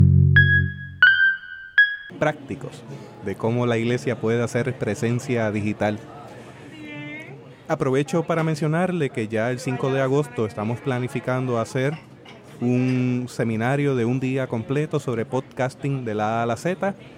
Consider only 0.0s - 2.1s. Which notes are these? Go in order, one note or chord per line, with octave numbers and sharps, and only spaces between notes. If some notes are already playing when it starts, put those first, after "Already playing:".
Already playing: F#2 C#3 F#3
G#6
F#6
G6
G#6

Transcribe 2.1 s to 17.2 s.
prácticos de cómo la iglesia puede hacer presencia digital. Aprovecho para mencionarle que ya el 5 de agosto estamos planificando hacer un seminario de un día completo sobre podcasting de la A a la Z.